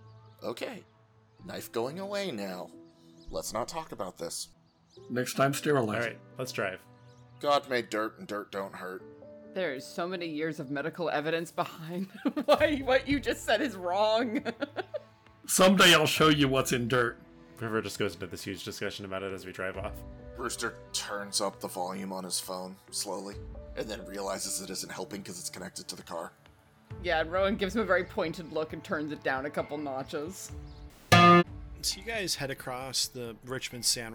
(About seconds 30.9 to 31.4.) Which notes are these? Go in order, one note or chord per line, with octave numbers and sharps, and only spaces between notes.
F3